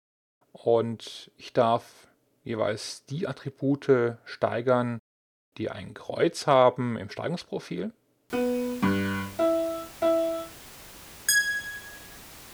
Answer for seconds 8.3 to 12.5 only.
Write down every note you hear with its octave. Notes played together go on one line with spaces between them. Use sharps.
B3
G2
E4
E4
G#6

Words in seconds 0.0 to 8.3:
Und ich darf jeweils die Attribute steigern, die ein Kreuz haben im Steigungsprofil